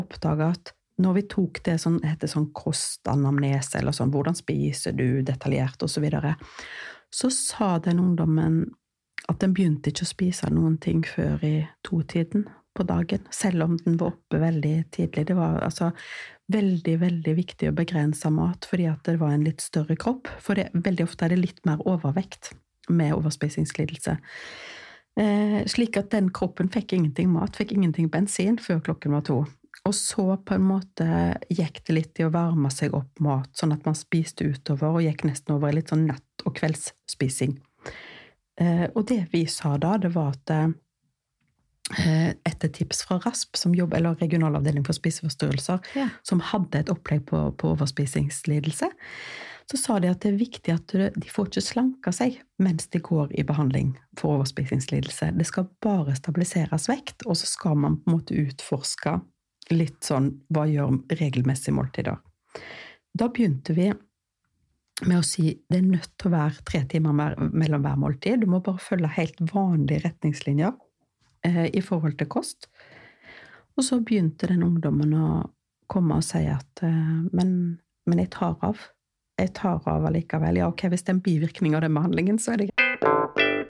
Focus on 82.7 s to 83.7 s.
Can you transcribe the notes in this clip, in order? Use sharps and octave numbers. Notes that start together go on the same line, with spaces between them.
B3 B4 C5 G5
A1 D3
G1 D4 E5 G5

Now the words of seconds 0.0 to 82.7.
oppdage at når vi tok det som heter sånn kostanamnese, eller sånn hvordan spiser du detaljert, osv., så, videre, så sa den ungdommen at den begynte ikke å spise noen ting før i totiden på dagen, selv om den var oppe veldig tidlig. Det var altså veldig, veldig viktig å begrense mat fordi at det var en litt større kropp. For det, veldig ofte er det litt mer overvekt med overspisingslidelse. Eh, slik at den kroppen fikk ingenting mat, fikk ingenting bensin før klokken var to. Og så på en måte gikk det litt i å varme seg opp mat, sånn at man spiste utover, og gikk nesten over i litt sånn natt- og kveldsspising. Eh, og det vi sa da, det var at eh, etter tips fra RASP, som jobb, eller regionalavdeling for spiseforstyrrelser, Ja. som hadde et opplegg på, på overspisingslidelse, så sa de at det er viktig at de de får ikke slanka seg mens de går i behandling for overspisingslidelse. Det skal bare stabiliseres vekt, og så skal man på en måte utforske litt sånn hva gjør regelmessige måltider. Da begynte vi med å si det er nødt til å være tre timer mellom hver måltid. Du må bare følge helt vanlige retningslinjer eh, i forhold til kost. Og så begynte den ungdommen å komme og si at eh, men, men jeg tar av. Jeg tar av allikevel. Ja, ok, hvis det er en bivirkning av den behandlingen, så er det